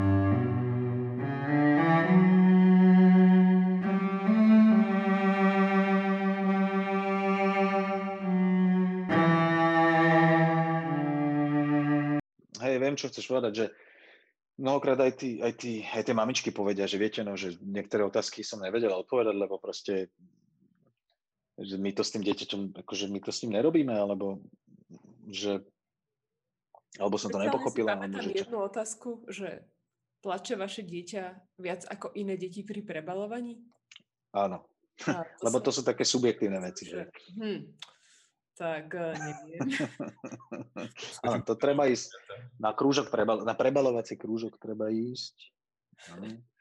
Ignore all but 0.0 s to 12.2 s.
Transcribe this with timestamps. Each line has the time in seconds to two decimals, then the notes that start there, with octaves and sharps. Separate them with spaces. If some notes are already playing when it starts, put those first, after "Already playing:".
Already playing: G2
0.31 B2
1.18 C#3
1.48 D3
1.78 E3
2.07 F#3
3.82 G3
4.26 A3
4.71 G3
6.46 G3
8.21 F#3
9.09 E3
10.84 D3